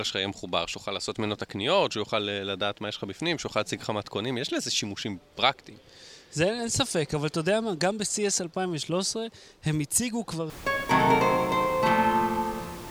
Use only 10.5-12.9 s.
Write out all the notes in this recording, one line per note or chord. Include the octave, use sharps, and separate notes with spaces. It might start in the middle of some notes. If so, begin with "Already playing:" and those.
C#5
C3 D#3 F#3 A3 A#4
A4
A#4
C5
C5
A#2 F3 A3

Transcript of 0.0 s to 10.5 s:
שלך יהיה מחובר, שתוכל לעשות ממנו את הקניות, שהוא יוכל אה, לדעת מה יש לך בפנים, שהוא יוכל להציג לך מתכונים, יש לזה שימושים פרקטיים. זה אין ספק, אבל אתה יודע מה, גם ב-CS 2013 הם הציגו כבר